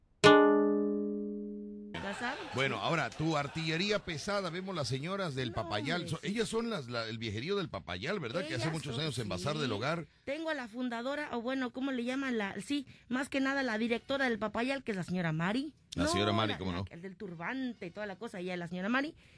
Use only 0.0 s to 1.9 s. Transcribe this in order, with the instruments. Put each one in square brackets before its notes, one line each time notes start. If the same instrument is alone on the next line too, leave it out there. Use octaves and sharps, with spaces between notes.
[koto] G#3 D4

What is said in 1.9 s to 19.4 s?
nunca sabe. Bueno, ahora, tu artillería pesada, vemos las señoras del No, Papayal. Son- ellas son las, la- el viejerío del Papayal, ¿verdad? que hace muchos son- años en Bazar sí. del Hogar. Tengo a la fundadora, o bueno, ¿cómo le llaman? la Sí, más que nada la directora del Papayal, que es la señora Mari. La señora Mari, ¿cómo la- no? El del turbante y toda la cosa, ella es la señora Mari.